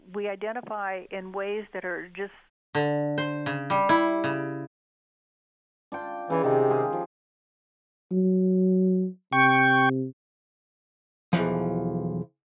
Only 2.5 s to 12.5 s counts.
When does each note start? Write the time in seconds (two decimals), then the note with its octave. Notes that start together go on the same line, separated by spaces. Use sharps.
2.75 D3
3.18 C5
3.46 C#3
3.70 G3
3.89 E4
4.24 C#3
5.92 D4 F4 G5
6.30 C#3 E3 D5
6.44 C3 D#3
6.70 F4 G4 G#4
6.93 F3
8.11 F#3
9.33 C3 G5 C#6
11.33 B1 E2 G#2 E3 F3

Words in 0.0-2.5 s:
we identify in ways that are just